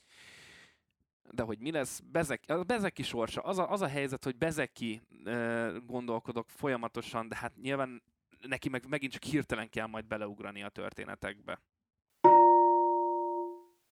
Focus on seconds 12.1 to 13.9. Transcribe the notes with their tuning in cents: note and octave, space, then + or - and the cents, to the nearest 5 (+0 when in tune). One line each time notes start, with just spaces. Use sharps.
F4 +0 D5 +5 A#5 +0